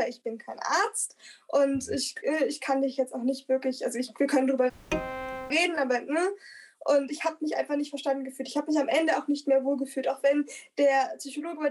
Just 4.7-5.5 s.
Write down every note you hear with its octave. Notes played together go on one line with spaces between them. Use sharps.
C4 D#4